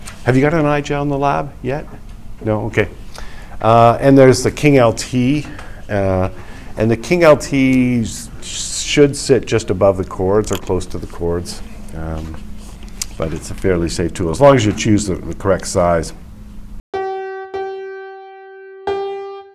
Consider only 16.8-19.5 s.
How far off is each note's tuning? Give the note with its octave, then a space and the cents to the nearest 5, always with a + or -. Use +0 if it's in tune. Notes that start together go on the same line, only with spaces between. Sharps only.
G4 -40
G4 -30
G4 +10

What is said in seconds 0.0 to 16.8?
have you got an iGel in the lab yet? No. Okay. Uh, and there's the King LT, uh, and the King LT should sit just above the cords or close to the cords, um, but it's a fairly safe tool as long as you choose the, the correct size.